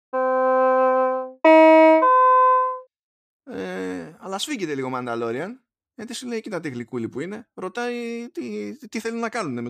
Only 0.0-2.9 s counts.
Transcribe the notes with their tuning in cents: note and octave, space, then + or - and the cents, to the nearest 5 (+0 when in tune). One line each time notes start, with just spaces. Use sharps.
C4 -20
D#4 +40
C5 -40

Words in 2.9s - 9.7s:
ε, αλλά σφίγγεται λίγο Mandalorian γιατί σου λέει κοίτα τι γλυκούλη που είναι ρωτάει τι, τι θέλουν να κάνουν με